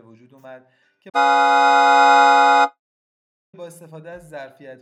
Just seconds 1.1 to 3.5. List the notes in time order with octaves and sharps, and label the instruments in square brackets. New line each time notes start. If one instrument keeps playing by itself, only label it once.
[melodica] C#4 B4 F5 D#6